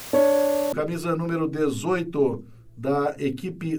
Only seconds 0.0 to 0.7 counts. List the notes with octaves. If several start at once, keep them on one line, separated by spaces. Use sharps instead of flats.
D4 C#5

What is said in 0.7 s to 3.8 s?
camisa número 18 da equipe